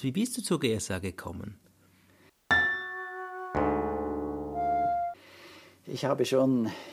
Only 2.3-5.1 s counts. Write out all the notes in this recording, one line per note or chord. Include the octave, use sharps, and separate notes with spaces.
F#4 A6
D2 G#2
F5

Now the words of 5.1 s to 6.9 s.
Ich habe schon